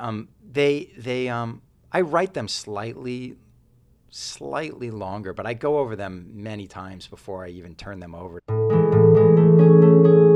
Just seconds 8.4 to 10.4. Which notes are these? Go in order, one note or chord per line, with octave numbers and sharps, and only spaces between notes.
A2
E3 G#3
A2
E3 G#3
A3
C#4 G#4
A3
C#4 G#4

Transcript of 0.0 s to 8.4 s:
Um, they, they, um, I write them slightly slightly longer, but I go over them many times before I even turn them over